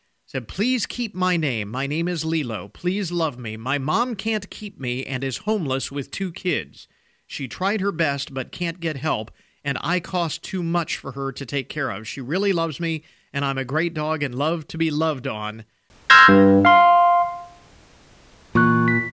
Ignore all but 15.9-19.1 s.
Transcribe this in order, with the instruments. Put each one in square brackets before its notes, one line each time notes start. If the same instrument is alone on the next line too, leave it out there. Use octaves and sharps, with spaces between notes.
[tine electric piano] C6 E6 F6 G6 G#6 A#6
G2
F5 C6
[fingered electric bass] A#2 [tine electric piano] E3 C#6 F#6
[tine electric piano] B6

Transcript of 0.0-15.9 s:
said, Please keep my name. My name is Lilo. Please love me. My mom can't keep me and is homeless with two kids. She tried her best but can't get help, and I cost too much for her to take care of. She really loves me, and I'm a great dog and love to be loved on.